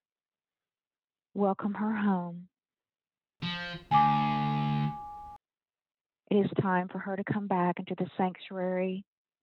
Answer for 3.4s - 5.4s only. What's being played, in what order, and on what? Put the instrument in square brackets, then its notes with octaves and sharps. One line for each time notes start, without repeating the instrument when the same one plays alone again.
[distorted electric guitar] F3
[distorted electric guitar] D2 [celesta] G#5 D6